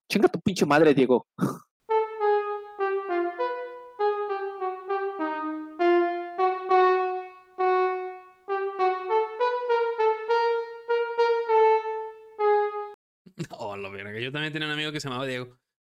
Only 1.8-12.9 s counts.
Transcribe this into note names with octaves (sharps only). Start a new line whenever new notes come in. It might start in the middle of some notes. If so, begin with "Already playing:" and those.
A4
G#4
G4
F4
B4
G#4
G4
F#4
G4
D#4
F4
F#4
F#4
F#4
G4
F#4
A4
B4
A#4
A4
A#4
A#4
A#4
A4
G#4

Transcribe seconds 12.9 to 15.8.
Oh, lo que Yo también tenía un amigo que se llamaba Diego.